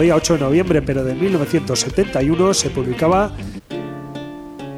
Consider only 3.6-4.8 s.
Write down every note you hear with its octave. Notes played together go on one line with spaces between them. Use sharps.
C#3 F3 A3 D4
D4
C#3 C#4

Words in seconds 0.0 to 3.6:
día, 8 de noviembre, pero de 1971, se publicaba